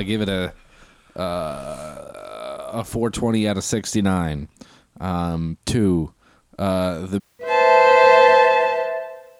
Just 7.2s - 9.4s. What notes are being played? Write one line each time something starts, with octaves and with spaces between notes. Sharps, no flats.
B4 C5 E5 A5